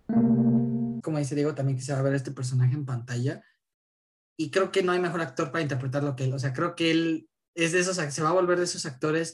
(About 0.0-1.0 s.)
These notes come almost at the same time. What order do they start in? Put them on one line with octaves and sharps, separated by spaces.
A3 A#3 C3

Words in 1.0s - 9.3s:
como dice Diego, también que se va a ver este personaje en pantalla. Y creo que no hay mejor actor para interpretarlo que él. O sea, creo que él es de esos, se va a volver de esos actores